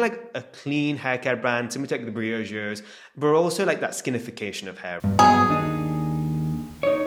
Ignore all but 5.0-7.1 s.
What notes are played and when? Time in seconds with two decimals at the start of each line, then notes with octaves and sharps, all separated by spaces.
5.04 G2
5.19 G2 F#3 B3 G#4
5.49 D#2 D4 D#4
6.83 D#4 C#5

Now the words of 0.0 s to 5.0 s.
of like a clean hair care brand, similar to like the Briogeurs, but we're also like that skinification of hair,